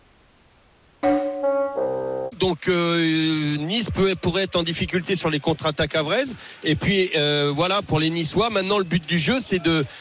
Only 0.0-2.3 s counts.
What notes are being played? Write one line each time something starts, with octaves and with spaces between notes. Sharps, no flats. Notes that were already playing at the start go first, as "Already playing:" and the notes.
D4 C#5 F#5
C#4
C2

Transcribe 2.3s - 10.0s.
Donc Nice peut, pourrait être en difficulté sur les contre-attaques havraises. Et puis voilà pour les Niçois. Maintenant, le but du jeu, c'est de